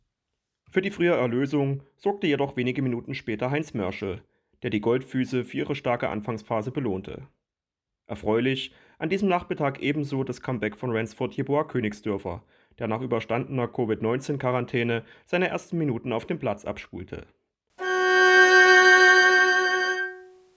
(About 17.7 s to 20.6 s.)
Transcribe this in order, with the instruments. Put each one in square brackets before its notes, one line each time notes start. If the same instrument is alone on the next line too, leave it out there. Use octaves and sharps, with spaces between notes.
[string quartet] F#4 G6